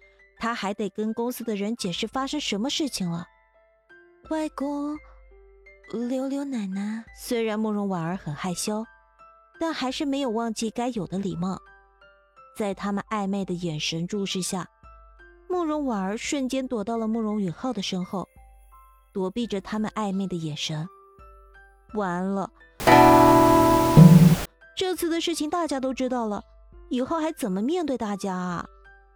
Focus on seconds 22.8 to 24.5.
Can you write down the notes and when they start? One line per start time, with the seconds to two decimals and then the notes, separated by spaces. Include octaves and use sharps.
22.87 B2 D4 E4
23.97 D#3 F3 F#3